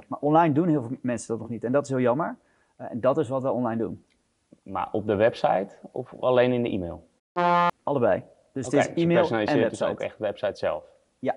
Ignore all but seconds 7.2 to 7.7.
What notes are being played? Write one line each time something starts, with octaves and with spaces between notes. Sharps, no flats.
F3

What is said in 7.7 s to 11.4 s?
Allebei. Dus okay, het is e-mail en website. dus ook echt website zelf?